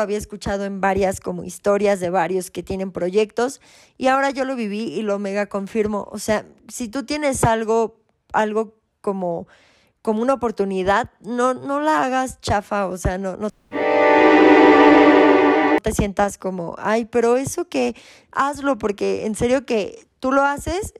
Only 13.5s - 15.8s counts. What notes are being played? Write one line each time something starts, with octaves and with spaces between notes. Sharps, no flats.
D4 D#4 F#4 G4 A4 B4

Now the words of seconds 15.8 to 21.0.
te sientas como, ay, pero eso que hazlo, porque en serio que tú lo haces